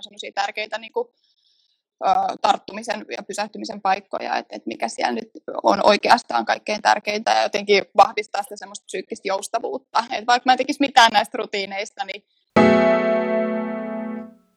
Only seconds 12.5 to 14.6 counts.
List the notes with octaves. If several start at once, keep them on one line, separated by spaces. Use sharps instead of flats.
F#3 A3 B3 G#4 E5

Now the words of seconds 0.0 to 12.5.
on sellaisia tärkeitä niin kuin, tarttumisen ja pysähtymisen paikkoja, että, että mikä siellä nyt on oikeastaan kaikkein tärkeintä ja jotenkin vahvistaa sitä semmoista psyykkistä joustavuutta. Että vaikka mä en tekisi mitään näistä rutiineista, niin